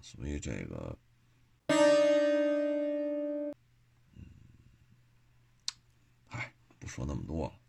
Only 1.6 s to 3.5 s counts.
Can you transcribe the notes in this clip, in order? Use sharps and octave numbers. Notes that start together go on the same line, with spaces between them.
D4 D#4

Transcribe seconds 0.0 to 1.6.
所以这个，